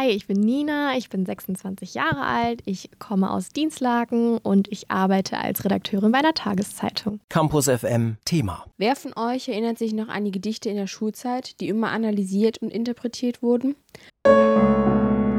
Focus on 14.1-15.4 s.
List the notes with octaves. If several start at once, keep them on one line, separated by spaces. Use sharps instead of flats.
A3 C#5
C#2
B2